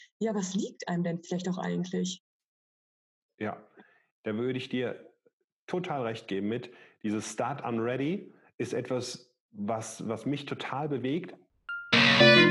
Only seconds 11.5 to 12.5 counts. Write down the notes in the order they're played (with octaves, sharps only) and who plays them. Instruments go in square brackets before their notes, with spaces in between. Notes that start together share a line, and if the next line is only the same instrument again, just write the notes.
[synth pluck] F6
[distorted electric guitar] B1 C#3 [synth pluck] A#3
[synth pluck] C3 A3 F4 [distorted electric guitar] B4 [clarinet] D5
[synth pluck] F3 D4 D#4 [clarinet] F4